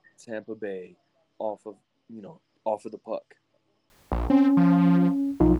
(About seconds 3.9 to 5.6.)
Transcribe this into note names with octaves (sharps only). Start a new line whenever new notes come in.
A#1
C4 C#4
F3
B1 F3 D#4 F4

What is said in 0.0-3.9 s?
Tampa Bay off of you know off of the puck.